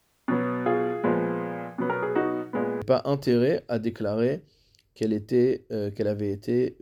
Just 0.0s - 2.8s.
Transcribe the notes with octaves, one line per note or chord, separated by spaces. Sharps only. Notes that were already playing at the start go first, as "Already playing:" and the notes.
B2 F#3 B3
F4 G#4
A#2 F3 G#3 B3
B2 F#3 B3
A#4
G#4
D#4 F#4
A#2 G#3 B3